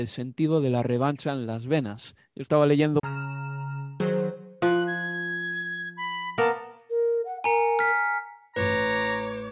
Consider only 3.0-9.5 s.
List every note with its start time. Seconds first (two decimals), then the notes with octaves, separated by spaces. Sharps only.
3.03 C#3 A#5 F6 E7
4.00 D#3 F#3 G#4 C5
4.62 F3 F#6
4.87 G#6
5.97 B5
6.38 A#3 B3 A#4 A5
6.90 A#4
7.25 F#5
7.44 A#4 G#5 A#5 C#7
7.79 F6 B6
8.56 A1 A2 B4 C#5 A#5 D6